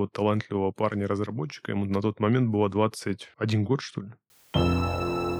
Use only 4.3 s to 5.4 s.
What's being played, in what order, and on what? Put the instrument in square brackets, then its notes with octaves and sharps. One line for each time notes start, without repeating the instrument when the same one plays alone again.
[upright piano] F1 A#1 G7 [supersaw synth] F2 E6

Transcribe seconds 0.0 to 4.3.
вот талантливого парня-разработчика. Ему на тот момент было 21 год, что ли